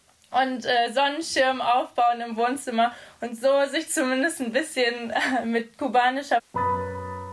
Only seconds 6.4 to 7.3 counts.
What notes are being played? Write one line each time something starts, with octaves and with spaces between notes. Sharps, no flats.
F#2 B4 B5 D#6 A6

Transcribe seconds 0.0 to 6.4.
und äh, Sonnenschirm aufbauen im Wohnzimmer und so sich zumindest ein bisschen äh, mit kubanischer